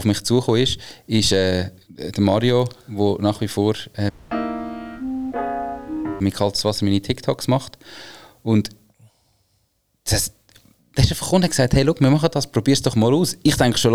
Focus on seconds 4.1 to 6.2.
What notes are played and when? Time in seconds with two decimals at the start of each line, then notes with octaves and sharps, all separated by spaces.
4.31 A#3 D#4 E4
4.99 C4
5.34 B3 C#4 G#4 F5
5.88 D#4
6.05 G2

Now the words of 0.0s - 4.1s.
mich zugekommen ist, ist äh, der Mario, der nach wie vor äh,